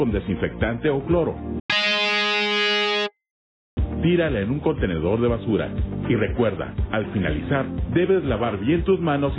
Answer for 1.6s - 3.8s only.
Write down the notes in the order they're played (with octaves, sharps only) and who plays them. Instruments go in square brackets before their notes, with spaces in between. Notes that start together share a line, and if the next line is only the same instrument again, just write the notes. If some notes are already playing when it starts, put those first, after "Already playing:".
[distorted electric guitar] G#4 D#5